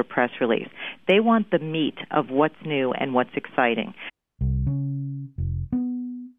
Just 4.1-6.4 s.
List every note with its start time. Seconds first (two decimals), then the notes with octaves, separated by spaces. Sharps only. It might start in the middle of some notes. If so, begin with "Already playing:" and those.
4.41 C2
4.67 C#3
5.38 F1
5.72 B3